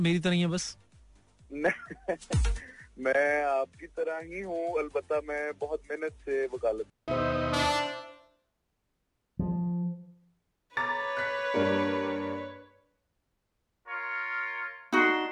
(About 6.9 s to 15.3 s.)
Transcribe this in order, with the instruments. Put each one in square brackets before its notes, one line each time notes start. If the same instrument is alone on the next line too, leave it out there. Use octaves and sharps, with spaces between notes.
[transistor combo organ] D#2 B2 D#4 [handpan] C5 E5
[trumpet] D4
[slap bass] F3
[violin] B4 C#5 [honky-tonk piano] A#5 D6 A6
[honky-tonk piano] F#6 B6
G2 G3 A#3
[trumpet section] F4 A#4 C#5
[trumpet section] D4 C6 [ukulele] D#4 F#4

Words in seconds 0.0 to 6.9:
मेरी तरह ही है बस? मैं आपकी तरह ही हूँ अलबत्ता मैं बहुत मेहनत से वकालत